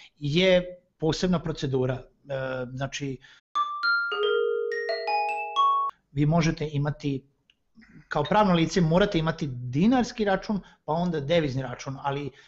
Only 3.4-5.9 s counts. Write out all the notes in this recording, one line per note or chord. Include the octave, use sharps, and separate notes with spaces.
D6
F6
G#4
A#4
A#6
E5
G#5
E7
C#6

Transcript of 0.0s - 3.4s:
je posebna procedura. E, znači,